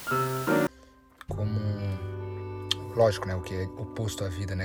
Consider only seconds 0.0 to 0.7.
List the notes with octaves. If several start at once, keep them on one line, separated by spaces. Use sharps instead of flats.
F6
C3 E6
D#3 F#3 A#3 D4 F6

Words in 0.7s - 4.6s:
como, lógico, né? O que é oposto à vida, né?